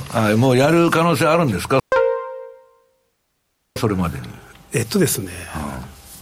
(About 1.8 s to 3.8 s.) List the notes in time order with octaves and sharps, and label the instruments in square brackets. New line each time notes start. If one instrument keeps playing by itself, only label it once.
[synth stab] A#4 C5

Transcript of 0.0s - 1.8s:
もうやる可能性あるんですか？